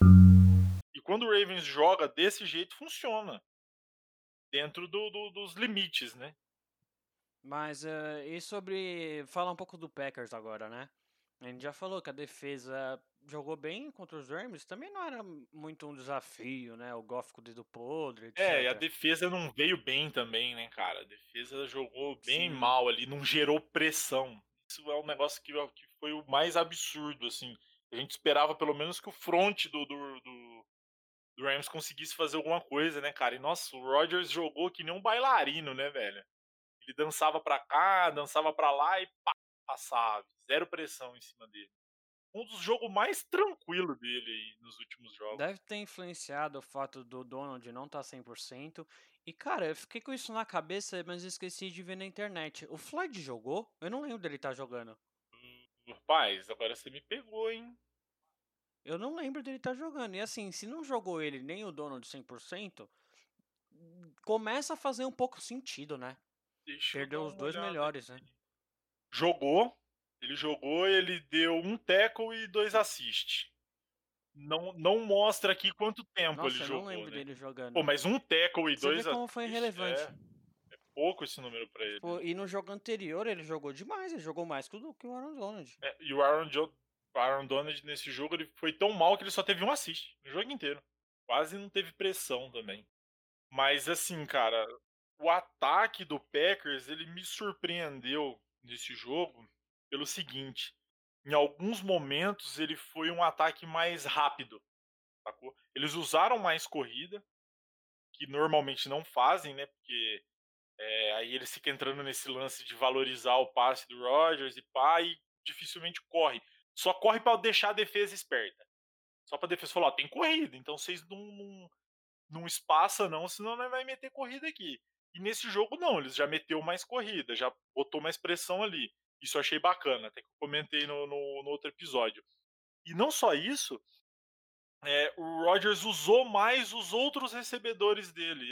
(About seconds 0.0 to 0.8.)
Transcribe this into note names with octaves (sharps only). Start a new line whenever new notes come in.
F#2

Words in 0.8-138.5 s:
E quando o Ravens joga desse jeito, funciona. Dentro do, do, dos limites, né? Mas uh, e sobre. Falar um pouco do Packers agora, né? A gente já falou que a defesa jogou bem contra os Rams, também não era muito um desafio, né? O Goff com o dedo podre. Etc. É, e a defesa não veio bem também, né, cara? A defesa jogou bem Sim. mal ali, não gerou pressão. Isso é um negócio que, que foi o mais absurdo, assim. A gente esperava pelo menos que o front do, do, do, do Rams conseguisse fazer alguma coisa, né, cara? E nossa, o Rodgers jogou que nem um bailarino, né, velho? Ele dançava pra cá, dançava pra lá e pá, passava. Zero pressão em cima dele. Um dos jogos mais tranquilos dele aí nos últimos jogos. Deve ter influenciado o fato do Donald não estar tá 100%. E, cara, eu fiquei com isso na cabeça, mas esqueci de ver na internet. O Floyd jogou? Eu não lembro dele estar tá jogando. Rapaz, agora você me pegou, hein? Eu não lembro dele estar tá jogando. E assim, se não jogou ele nem o Donald 100%, começa a fazer um pouco sentido, né? Deixa Perdeu os dois melhores, aqui. né? Jogou. Ele jogou, ele deu um tackle e dois assists. Não, não mostra aqui quanto tempo Nossa, ele jogou. Eu não lembro né? dele jogando. Pô, mas um tackle e Você dois vê como foi irrelevante. É, pouco esse número pra ele. Pô, e no jogo anterior ele jogou demais, ele jogou mais que o, que o Aaron Donald. É, e o Aaron, jo Aaron Donald nesse jogo ele foi tão mal que ele só teve um assist no jogo inteiro. Quase não teve pressão também. Mas assim, cara, o ataque do Packers ele me surpreendeu nesse jogo pelo seguinte: em alguns momentos ele foi um ataque mais rápido, sacou? Eles usaram mais corrida, que normalmente não fazem, né? Porque é, aí eles ficam entrando nesse lance de valorizar o passe do Rodgers e pá, e dificilmente corre. Só corre para deixar a defesa esperta. Só para a defesa falar, tem corrida, então vocês não, não, não espaça não, senão não vai meter corrida aqui. E nesse jogo não, eles já meteu mais corrida, já botou mais pressão ali. Isso eu achei bacana, até que eu comentei no, no, no outro episódio. E não só isso, é, o Rodgers usou mais os outros recebedores dele.